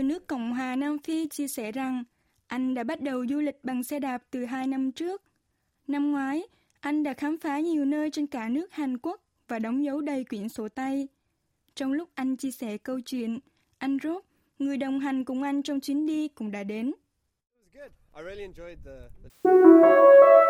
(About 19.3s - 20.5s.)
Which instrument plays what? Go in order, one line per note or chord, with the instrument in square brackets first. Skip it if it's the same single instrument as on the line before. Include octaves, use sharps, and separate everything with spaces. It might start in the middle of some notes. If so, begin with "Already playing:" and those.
[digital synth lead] F#4
E4
C#5
C#5
E5